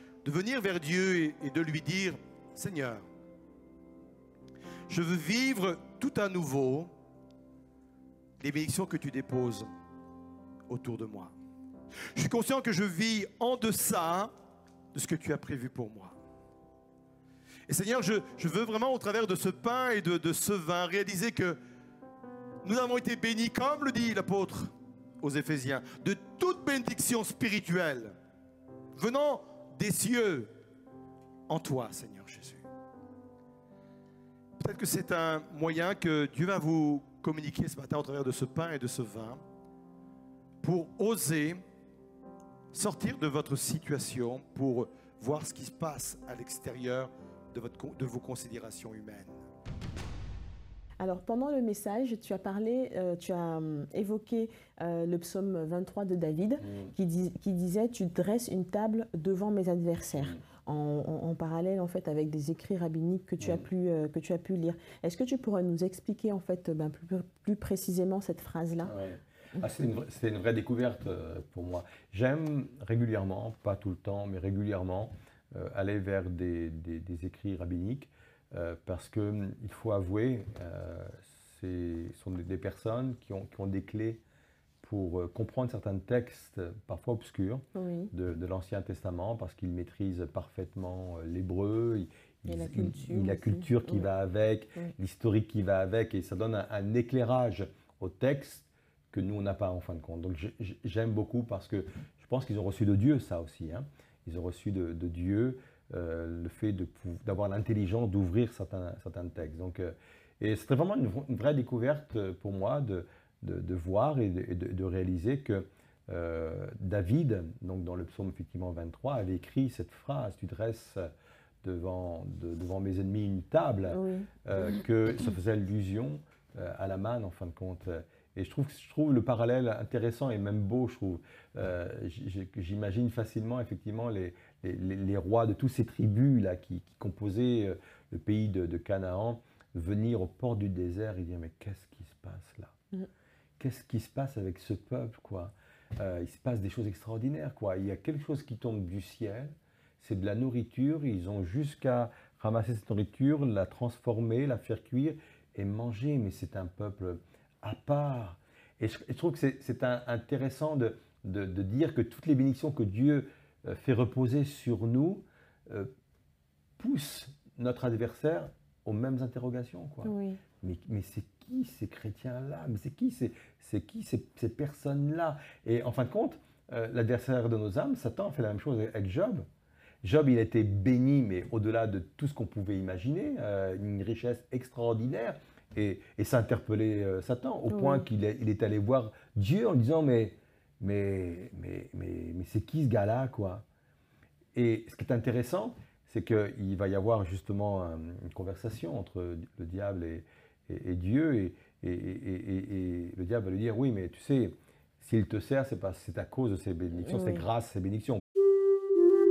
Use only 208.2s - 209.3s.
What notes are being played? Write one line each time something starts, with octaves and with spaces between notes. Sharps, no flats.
G4
F4
G4